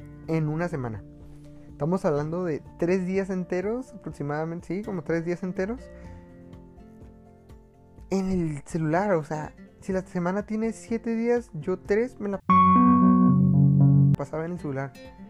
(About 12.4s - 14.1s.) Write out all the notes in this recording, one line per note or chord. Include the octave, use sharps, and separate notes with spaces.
F#3 C#6
B3
F#3
C#3
C#3
C#3